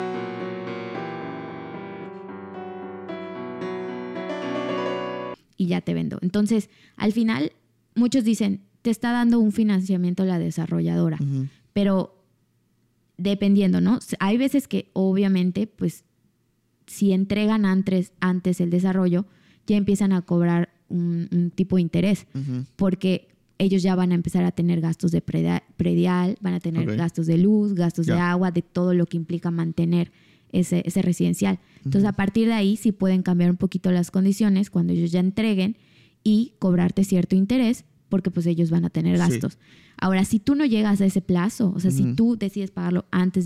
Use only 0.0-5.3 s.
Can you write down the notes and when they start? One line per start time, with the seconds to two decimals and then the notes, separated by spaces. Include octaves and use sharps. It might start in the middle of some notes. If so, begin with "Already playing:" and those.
Already playing: B2 F#3 F#4
0.14 A#2
0.40 F#3
0.67 A#2
0.95 E3 G4
1.20 F#2
1.48 F#2
1.74 G3
2.01 F#3
2.29 G2
2.54 F#3 F#4
2.82 G2
3.08 F#3 E4
3.35 B2
3.61 F#3
3.88 B2
4.15 F#3 E4
4.29 D4
4.42 B2 C#4
4.55 D4
4.69 F#3 C#5
4.78 B4
4.86 C#5
4.95 B2